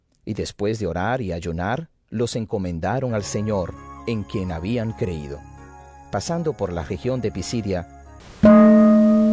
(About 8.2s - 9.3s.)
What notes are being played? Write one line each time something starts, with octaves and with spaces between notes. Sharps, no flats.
A3 D#5